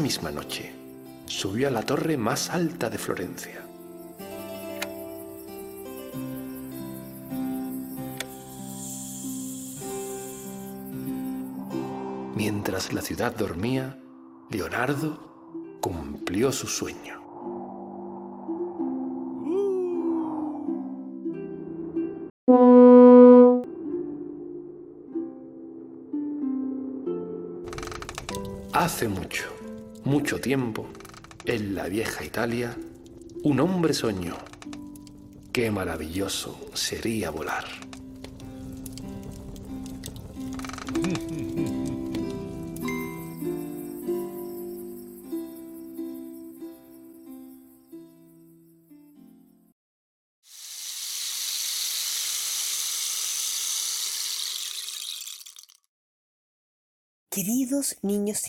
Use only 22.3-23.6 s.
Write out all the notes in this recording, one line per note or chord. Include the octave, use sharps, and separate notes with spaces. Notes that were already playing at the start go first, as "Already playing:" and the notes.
B3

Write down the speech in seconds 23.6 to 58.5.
Hace mucho, mucho tiempo, en la vieja Italia, un hombre soñó. Qué maravilloso sería volar. Niños